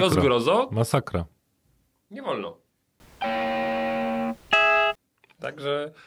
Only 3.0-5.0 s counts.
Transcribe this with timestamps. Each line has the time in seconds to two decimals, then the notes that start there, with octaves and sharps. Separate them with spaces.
3.22 A#3 C#5 G5
4.53 G#4 E5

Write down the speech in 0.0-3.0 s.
I o zgrozo? Masakra. Nie wolno.